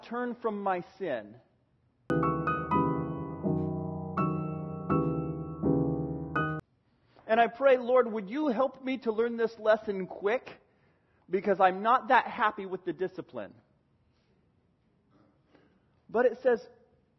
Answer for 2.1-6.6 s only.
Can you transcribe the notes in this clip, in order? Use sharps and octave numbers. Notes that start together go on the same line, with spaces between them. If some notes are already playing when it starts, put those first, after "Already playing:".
Already playing: D#2 C#3 E3 D#6 F#6
C#6 E6
D#6 F#6
D#2 C#3 E3 B5 D#6
F#2 D#3
F#2 D#3 C#6 E6
D#2 C#3 E3 C#6 E6
D#2 C#3 E3
D#3 D#6 F#6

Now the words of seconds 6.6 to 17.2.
And I pray, Lord, would you help me to learn this lesson quick? Because I'm not that happy with the discipline. But it says,